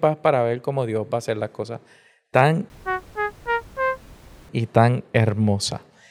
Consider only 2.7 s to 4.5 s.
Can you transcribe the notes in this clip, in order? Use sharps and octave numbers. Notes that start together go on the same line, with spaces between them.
F#4
G#4
A#4
C5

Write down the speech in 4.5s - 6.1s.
y tan hermosas.